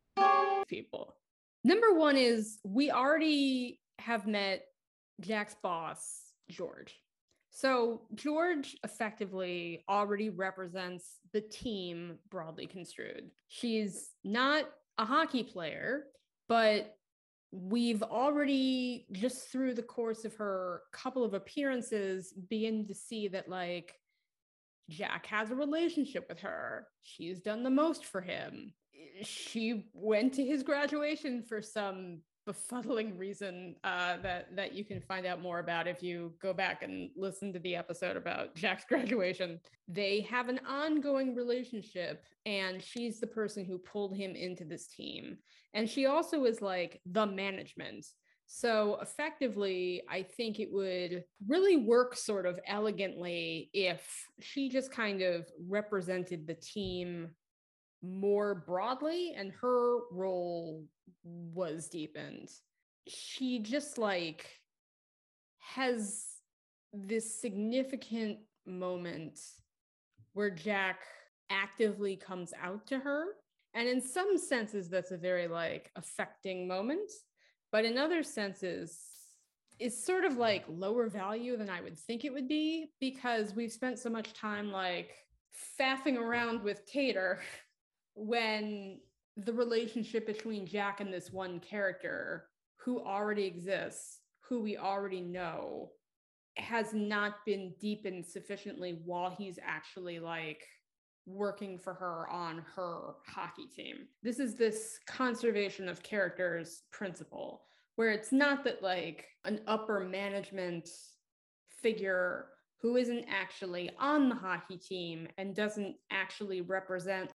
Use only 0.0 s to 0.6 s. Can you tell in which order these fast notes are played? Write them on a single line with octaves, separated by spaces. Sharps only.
G4 C#5 G#4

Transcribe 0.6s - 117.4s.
people. Number one is we already have met Jack's boss, George. So George effectively already represents the team broadly construed. She's not a hockey player, but we've already just through the course of her couple of appearances begin to see that like Jack has a relationship with her. She's done the most for him. She went to his graduation for some befuddling reason uh, that that you can find out more about if you go back and listen to the episode about Jack's graduation. They have an ongoing relationship, and she's the person who pulled him into this team. And she also is like the management. So effectively, I think it would really work sort of elegantly if she just kind of represented the team more broadly and her role was deepened. She just like has this significant moment where Jack actively comes out to her. And in some senses, that's a very like affecting moment but in other senses it's sort of like lower value than I would think it would be because we've spent so much time like faffing around with Tater when the relationship between Jack and this one character who already exists, who we already know, has not been deepened sufficiently while he's actually like working for her on her hockey team. This is this conservation of characters principle where it's not that like an upper management figure who isn't actually on the hockey team and doesn't actually represent